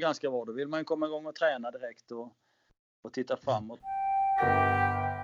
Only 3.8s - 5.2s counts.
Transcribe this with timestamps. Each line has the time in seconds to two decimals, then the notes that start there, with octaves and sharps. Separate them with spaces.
3.84 G5
4.38 G1 G4 A#4 F#5 A#6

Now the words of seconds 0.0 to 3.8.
ganska bra. Då vill man komma igång och träna direkt. Och, och titta framåt.